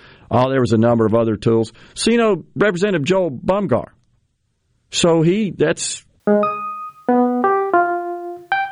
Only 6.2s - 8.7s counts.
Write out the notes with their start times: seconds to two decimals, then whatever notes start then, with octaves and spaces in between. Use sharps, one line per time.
6.27 G#3
6.43 D#6
7.09 B3
7.44 G4
7.74 F4
8.52 G5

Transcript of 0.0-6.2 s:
oh, there was a number of other tools. So you know, Representative Joel Bomgar. So he that's